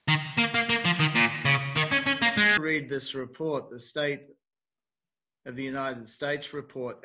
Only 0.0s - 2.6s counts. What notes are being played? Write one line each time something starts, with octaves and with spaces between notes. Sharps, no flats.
D#3
A#3
A#3
A#3
F3
D#3
A#2
C#3
D#3
C#4
C#4
A#3
G#3